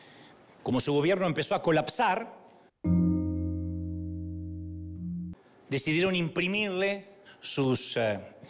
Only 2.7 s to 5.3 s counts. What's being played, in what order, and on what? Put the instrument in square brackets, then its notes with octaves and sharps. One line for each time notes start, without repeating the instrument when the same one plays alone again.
[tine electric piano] F2 F3 D#4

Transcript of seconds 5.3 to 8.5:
decidieron imprimirle eh,